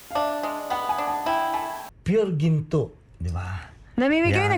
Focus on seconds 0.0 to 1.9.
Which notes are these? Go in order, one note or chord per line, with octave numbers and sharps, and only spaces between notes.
F5
D4 E5
G#3
B3 F#5
G#5
D4
A5
E4 G5
A3 G#5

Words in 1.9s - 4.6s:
Pure ginto, di ba? Namimigay, Yeah.